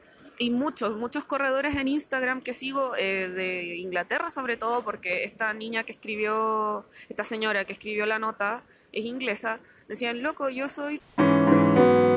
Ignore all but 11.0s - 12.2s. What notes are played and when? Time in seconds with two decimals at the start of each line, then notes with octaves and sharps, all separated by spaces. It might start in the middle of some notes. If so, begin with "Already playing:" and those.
11.18 G#2 E3 C#4
11.47 G#2 E3
11.76 G#2 F#3 B3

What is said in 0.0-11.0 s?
Y muchos, muchos corredores en Instagram que sigo, eh, de Inglaterra sobre todo, porque esta niña que escribió, esta señora que escribió la nota, es inglesa, decían, loco, yo soy